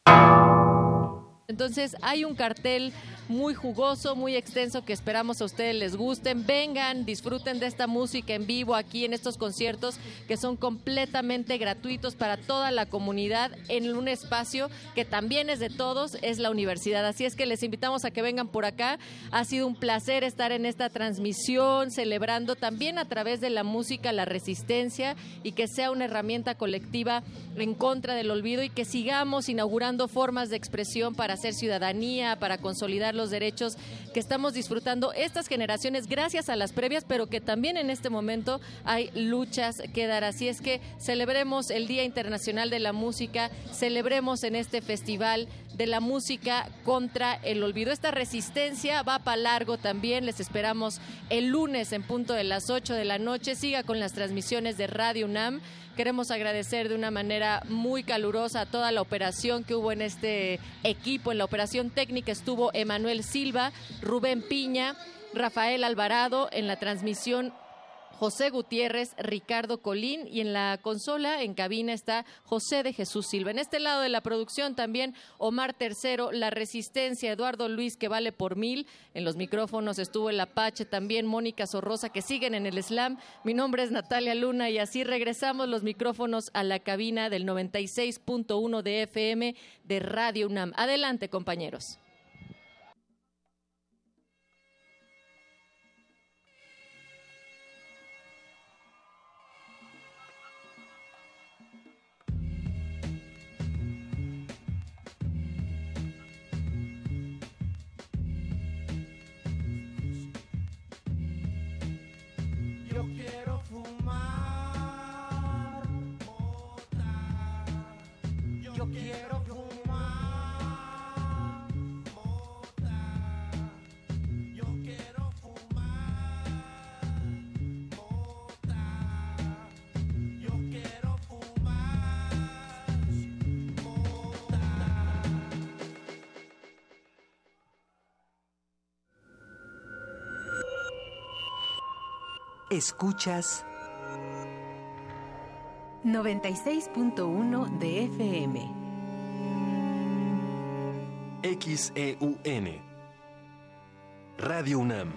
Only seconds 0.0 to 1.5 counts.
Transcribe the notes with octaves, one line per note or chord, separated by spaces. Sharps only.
E2 G2 A#2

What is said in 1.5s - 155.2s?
Entonces hay un cartel muy jugoso, muy extenso que esperamos a ustedes les gusten. Vengan, disfruten de esta música en vivo aquí en estos conciertos que son completamente gratuitos para toda la comunidad en un espacio que también es de todos, es la universidad. Así es que les invitamos a que vengan por acá. Ha sido un placer estar en esta transmisión, celebrando también a través de la música la resistencia y que sea una herramienta colectiva en contra del olvido y que sigamos inaugurando formas de expresión para hacer ciudadanía, para consolidar los derechos que estamos disfrutando estas generaciones gracias a las previas, pero que también en este momento hay luchas que dar. Así es que celebremos el Día Internacional de la Música, celebremos en este festival de la música contra el olvido. Esta resistencia va para largo también. Les esperamos el lunes en punto de las 8 de la noche. Siga con las transmisiones de Radio UNAM. Queremos agradecer de una manera muy calurosa toda la operación que hubo en este equipo. En la operación técnica estuvo Emanuel Silva, Rubén Piña, Rafael Alvarado. En la transmisión José Gutiérrez, Ricardo Colín y en la consola, en cabina está José de Jesús Silva. En este lado de la producción también Omar Tercero, La Resistencia, Eduardo Luis que vale por mil. En los micrófonos estuvo el Apache también, Mónica Sorrosa que siguen en el slam. Mi nombre es Natalia Luna y así regresamos los micrófonos a la cabina del 96.1 de FM de Radio UNAM. Adelante compañeros. Escuchas 96.1 de FM. XEUN. Radio UNAM.